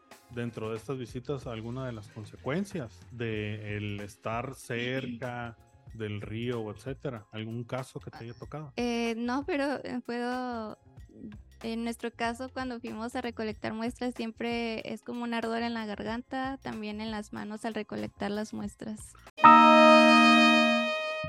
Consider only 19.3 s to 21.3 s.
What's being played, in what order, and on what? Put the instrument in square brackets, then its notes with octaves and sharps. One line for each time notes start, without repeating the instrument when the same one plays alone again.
[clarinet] A#3 [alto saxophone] D#4 [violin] D#5 [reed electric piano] A#5 D#6 E6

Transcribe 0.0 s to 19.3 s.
dentro de estas visitas alguna de las consecuencias de el estar cerca del río, etcétera? ¿Algún caso que te haya tocado? Eh, no, pero eh, puedo en nuestro caso, cuando fuimos a recolectar muestras, siempre es como un ardor en la garganta, también en las manos al recolectar las muestras.